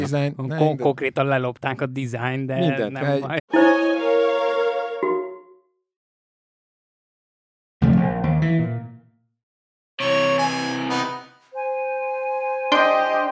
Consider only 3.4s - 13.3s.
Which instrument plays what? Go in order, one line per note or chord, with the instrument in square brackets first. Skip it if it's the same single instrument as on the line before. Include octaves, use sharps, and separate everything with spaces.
[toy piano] E4 C5 [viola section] C#5 D#5 G#5
[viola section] A#4 C#5 F5
[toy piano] F#4
[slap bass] D2 C3 F3 A3
A#1
D#2
E3
A#2
[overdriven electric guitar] C3 E3 [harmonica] C#5
[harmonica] G#5
B3 D#4
[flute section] C5 G#5
[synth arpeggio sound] D4 G5 C6 [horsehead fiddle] G4 D#5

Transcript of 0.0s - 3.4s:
design, Kon- nem, de- konkrétan lelopták a design, de Mindent, nem egy, baj.